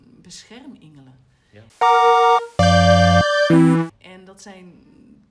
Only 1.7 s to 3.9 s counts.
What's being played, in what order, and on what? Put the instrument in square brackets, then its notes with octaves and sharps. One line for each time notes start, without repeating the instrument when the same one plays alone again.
[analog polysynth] A#4 [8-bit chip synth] F#5 A#5 D6
[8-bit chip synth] F#2 F3 F5 [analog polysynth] D5 G6
[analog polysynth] E3 [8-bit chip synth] C4 E4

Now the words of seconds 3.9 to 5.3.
En dat zijn